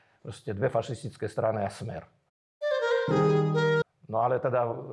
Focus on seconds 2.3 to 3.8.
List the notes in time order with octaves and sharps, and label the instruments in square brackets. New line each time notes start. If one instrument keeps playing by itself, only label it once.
[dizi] D5
C5
A#4
C5
[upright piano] D#3 G3 [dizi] G#4 A#4
[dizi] A#4